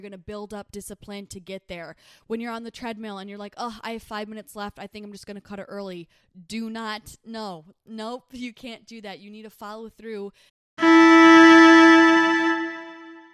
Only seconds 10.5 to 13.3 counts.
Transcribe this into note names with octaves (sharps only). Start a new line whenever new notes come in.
E4 A5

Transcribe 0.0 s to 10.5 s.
gonna build up discipline to get there. When you're on the treadmill and you're like, oh, I have five minutes left, I think I'm just gonna cut it early. Do not no. Nope, you can't do that. You need to follow through